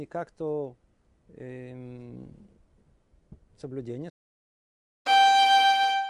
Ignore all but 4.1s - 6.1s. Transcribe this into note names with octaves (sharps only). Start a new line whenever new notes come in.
G5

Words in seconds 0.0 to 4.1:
как то э, соблюдение